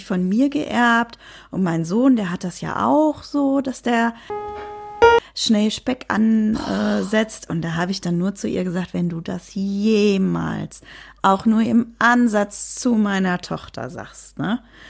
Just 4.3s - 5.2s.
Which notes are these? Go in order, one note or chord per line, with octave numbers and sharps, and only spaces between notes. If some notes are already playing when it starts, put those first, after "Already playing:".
Already playing: G#4
A#4